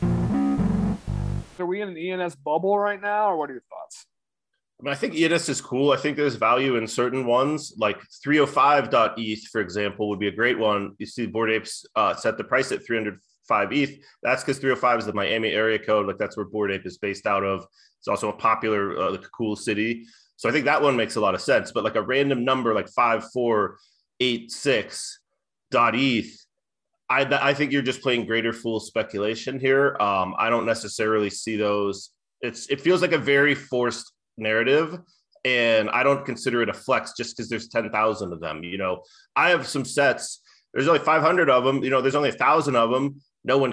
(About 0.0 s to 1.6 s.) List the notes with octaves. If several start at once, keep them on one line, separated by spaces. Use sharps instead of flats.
E1 A#2 F3
G#3 A3 C#4
F#1 F3 G3 A3
G1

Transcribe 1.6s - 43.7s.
Are we in an ENS bubble right now, or what are your thoughts? I, mean, I think ENS is cool. I think there's value in certain ones, like 305.eth, for example, would be a great one. You see, Bored Apes uh, set the price at 300 five ETH. That's because 305 is the Miami area code. Like that's where Bored Ape is based out of. It's also a popular, uh, like a cool city. So I think that one makes a lot of sense. But like a random number like five four eight six dot ETH, I I think you're just playing greater fool speculation here. Um, I don't necessarily see those. It's it feels like a very forced narrative. And I don't consider it a flex just because there's 10,000 of them. You know, I have some sets there's only 500 of them you know there's only a thousand of them no one